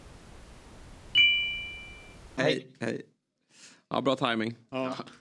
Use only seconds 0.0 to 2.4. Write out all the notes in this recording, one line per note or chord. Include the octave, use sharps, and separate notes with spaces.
D7 F#7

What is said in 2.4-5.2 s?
Hej. Hej. Ja, bra timing. Ja.